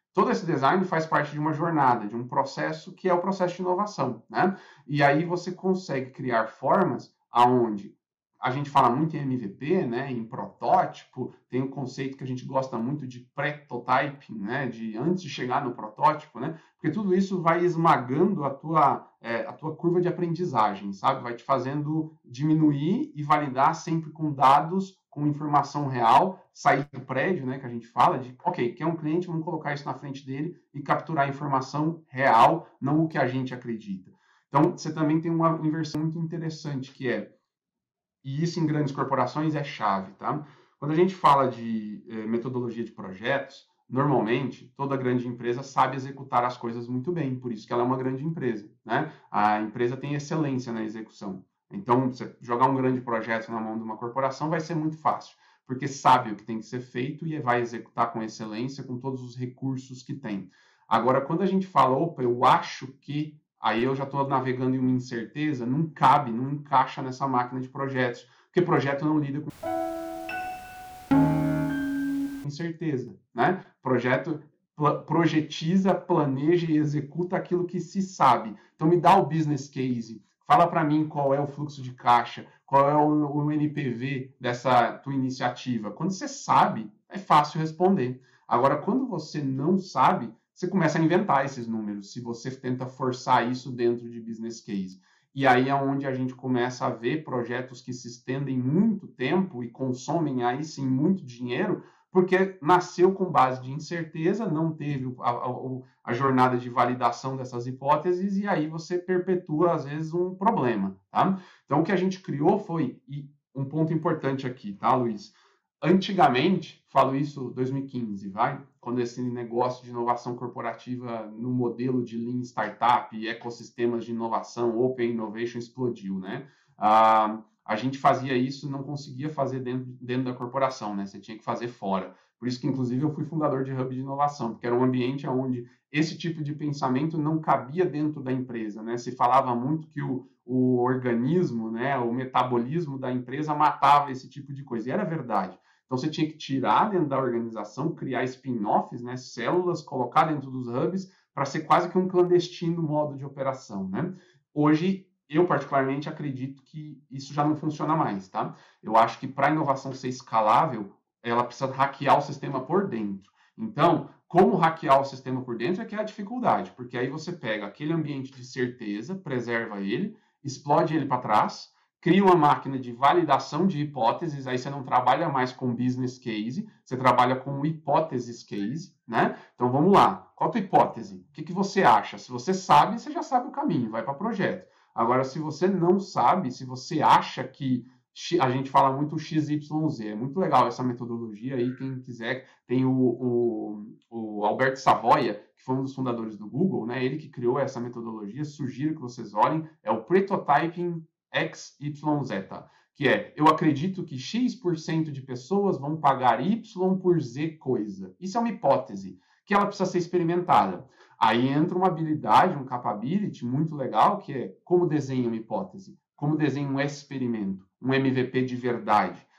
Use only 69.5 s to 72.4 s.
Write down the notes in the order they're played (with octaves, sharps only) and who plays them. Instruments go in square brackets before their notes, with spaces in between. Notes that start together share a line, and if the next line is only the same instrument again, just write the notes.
[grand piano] E4 F#5
F#5 F#6 E7
[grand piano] D#2 D#3 [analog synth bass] C#4
[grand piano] G6